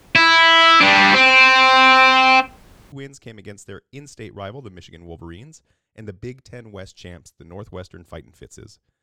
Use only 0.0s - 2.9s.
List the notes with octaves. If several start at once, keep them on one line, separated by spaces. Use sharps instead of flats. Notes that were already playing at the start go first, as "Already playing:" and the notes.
E4
G3 D4
C4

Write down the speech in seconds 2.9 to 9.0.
wins came against their in-state rival, the Michigan Wolverines, and the Big 10 West champs, the Northwestern Fightin' Fitzes.